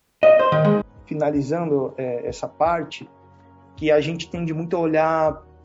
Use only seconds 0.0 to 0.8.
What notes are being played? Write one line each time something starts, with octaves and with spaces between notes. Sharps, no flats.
D#5
C5
D#3
G#3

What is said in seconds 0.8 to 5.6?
finalizando é, essa parte, que a gente tende muito a olhar